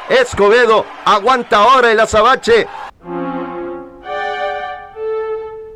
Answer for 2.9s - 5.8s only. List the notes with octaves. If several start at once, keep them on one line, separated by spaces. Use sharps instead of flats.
F3 C4 C#4
G#4 D5 F#5 G5
A4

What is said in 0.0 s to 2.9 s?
Escobedo aguanta ahora el Azabache